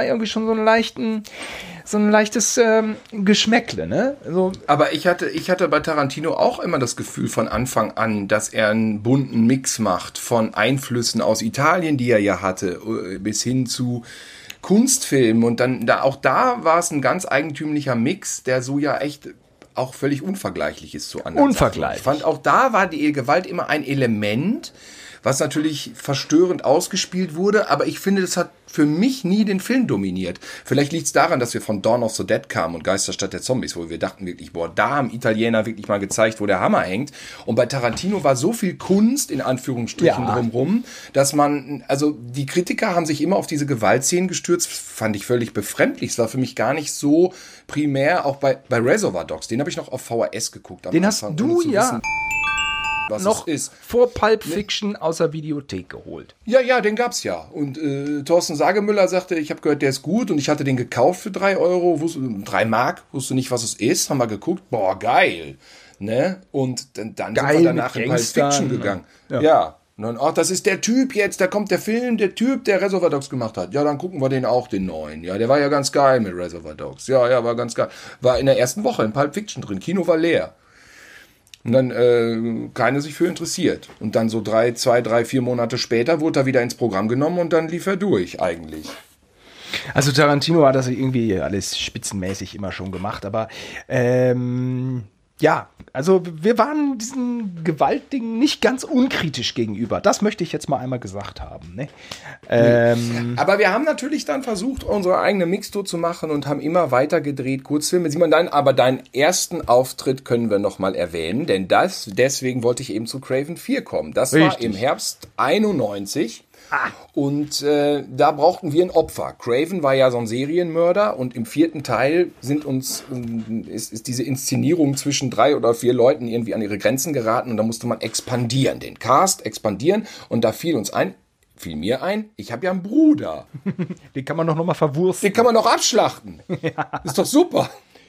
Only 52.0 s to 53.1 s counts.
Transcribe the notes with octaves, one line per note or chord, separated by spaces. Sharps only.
A5 D7
E7
D6 G6
F7
A5 E7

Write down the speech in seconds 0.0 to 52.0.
irgendwie schon so einen leichten, so ein leichtes ähm, Geschmäckle, ne? So. Aber ich hatte, ich hatte bei Tarantino auch immer das Gefühl von Anfang an, dass er einen bunten Mix macht von Einflüssen aus Italien, die er ja hatte, äh, bis hin zu Kunstfilmen. Und dann, da, auch da war es ein ganz eigentümlicher Mix, der so ja echt auch völlig unvergleichlich ist zu anderen. Unvergleichlich. Sachen. Ich fand auch da war die Gewalt immer ein Element, was natürlich verstörend ausgespielt wurde, aber ich finde, das hat für mich nie den Film dominiert. Vielleicht liegt es daran, dass wir von Dawn of the Dead kamen und Geisterstadt der Zombies, wo wir dachten wirklich, boah, da haben Italiener wirklich mal gezeigt, wo der Hammer hängt. Und bei Tarantino war so viel Kunst in Anführungsstrichen ja. drumrum, dass man, also die Kritiker haben sich immer auf diese Gewaltszenen gestürzt, fand ich völlig befremdlich. Es war für mich gar nicht so primär, auch bei, bei Reservoir Dogs, den habe ich noch auf VHS geguckt. Den Anfang, hast du ja